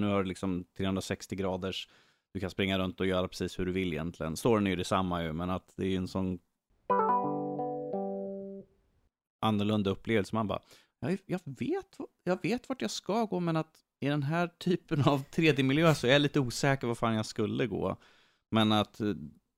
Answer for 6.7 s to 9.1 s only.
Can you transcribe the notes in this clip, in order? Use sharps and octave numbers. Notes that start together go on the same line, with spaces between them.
G3 B4
A4
B3 B4
D3
B3
G3